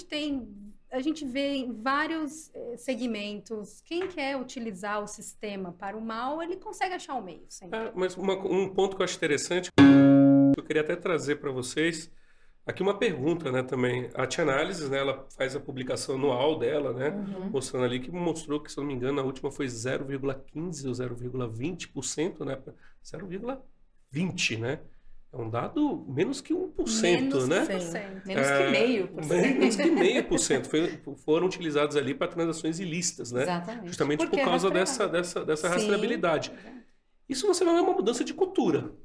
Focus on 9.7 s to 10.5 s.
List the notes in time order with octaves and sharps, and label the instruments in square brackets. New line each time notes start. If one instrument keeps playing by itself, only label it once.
[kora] C#3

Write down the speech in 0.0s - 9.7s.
tem, a gente vê em vários eh, segmentos. Quem quer utilizar o sistema para o mal, ele consegue achar o meio. Sempre. É, mas uma- um ponto que eu acho interessante,